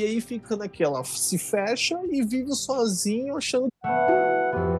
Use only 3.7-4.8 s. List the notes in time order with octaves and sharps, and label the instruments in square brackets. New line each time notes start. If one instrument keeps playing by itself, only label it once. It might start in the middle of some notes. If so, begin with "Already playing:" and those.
[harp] A3 B3 [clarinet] F#5
[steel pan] E4 F#4
[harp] F2 B3 [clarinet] G4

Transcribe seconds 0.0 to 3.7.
aí fica naquela, se fecha e vive sozinho achando